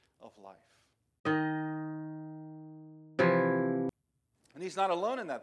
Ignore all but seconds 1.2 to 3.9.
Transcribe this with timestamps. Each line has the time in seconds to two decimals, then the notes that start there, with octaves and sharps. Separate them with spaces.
1.25 D#3 D#5
3.19 C3 E3 F3 E4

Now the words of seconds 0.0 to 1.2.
of life.